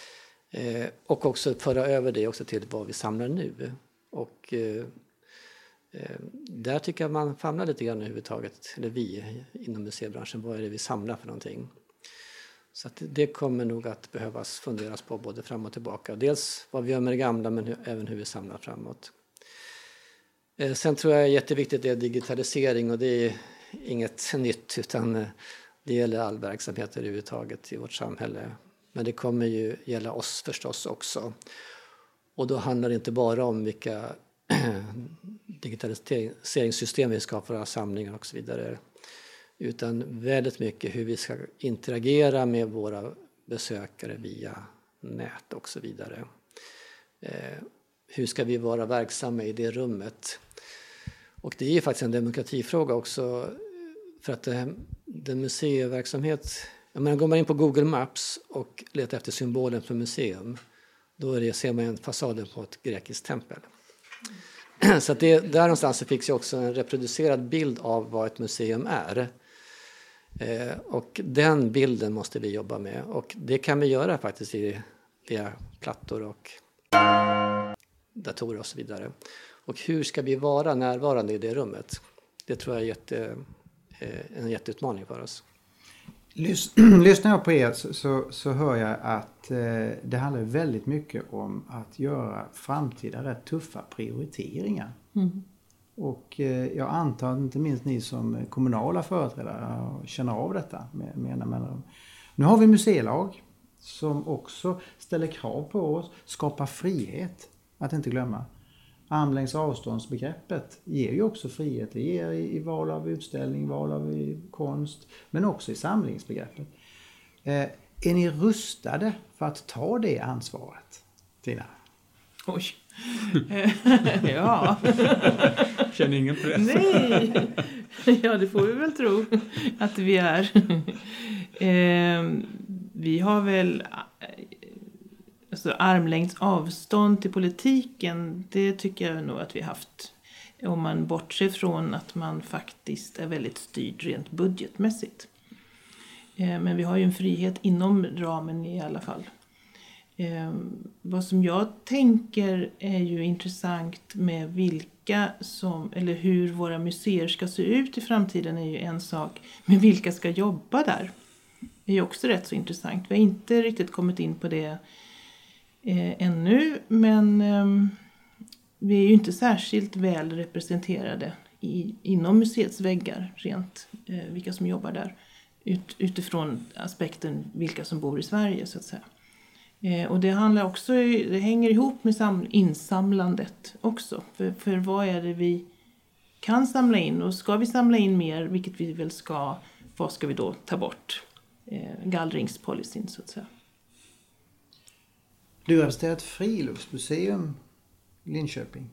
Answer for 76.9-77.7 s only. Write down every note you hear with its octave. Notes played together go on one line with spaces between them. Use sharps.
G#2 F5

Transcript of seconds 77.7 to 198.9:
datorer och så vidare. Och hur ska vi vara närvarande i det rummet? Det tror jag är jätte, en jätteutmaning för oss. Lyssnar jag på er så, så, så hör jag att eh, det handlar väldigt mycket om att göra framtida rätt tuffa prioriteringar. Mm. Och eh, jag antar att inte minst ni som kommunala företrädare känner av detta med, med mellanrum. Nu har vi museilag som också ställer krav på oss, skapar frihet. Att inte glömma. Armlängds avståndsbegreppet ger ju också frihet. Det ger i, i val av utställning, val av i, konst, men också i samlingsbegreppet. Eh, är ni rustade för att ta det ansvaret? Tina? Oj. ja. Känner ingen press. Nej. Ja, det får vi väl tro att vi är. Eh, vi har väl alltså armlängds avstånd till politiken. Det tycker jag nog att vi har haft. Om man bortser från att man faktiskt är väldigt styrd rent budgetmässigt. Eh, men vi har ju en frihet inom ramen i alla fall. Eh, vad som jag tänker är ju intressant med vilka som, eller hur våra museer ska se ut i framtiden är ju en sak. Men vilka ska jobba där? Det är ju också rätt så intressant. Vi har inte riktigt kommit in på det eh, ännu men eh, vi är ju inte särskilt väl representerade i, inom museets väggar rent eh, vilka som jobbar där. Ut, utifrån aspekten vilka som bor i Sverige så att säga. Eh, och det handlar också, det hänger ihop med insamlandet också. För, för vad är det vi kan samla in och ska vi samla in mer, vilket vi väl ska, vad ska vi då ta bort? Eh, gallringspolicyn så att säga. Du representerar ett friluftsmuseum Linköping.